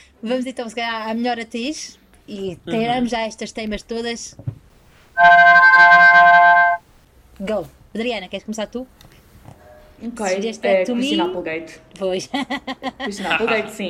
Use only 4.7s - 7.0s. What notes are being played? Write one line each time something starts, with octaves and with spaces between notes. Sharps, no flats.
F5 A5 C6 G6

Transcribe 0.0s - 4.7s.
vamos então se calhar à melhor atriz e teremos já estas temas todas.